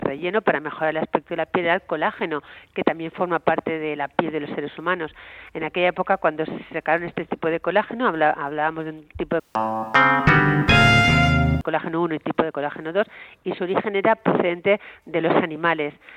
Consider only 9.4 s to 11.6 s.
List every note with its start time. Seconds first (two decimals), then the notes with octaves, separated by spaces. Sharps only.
9.55 A2
9.94 C#3 C4
10.27 D3 D#3 G3 B3 F#4
10.68 D1 A2 C#3 C4 F5 G#5 A#5
11.07 D#2 C3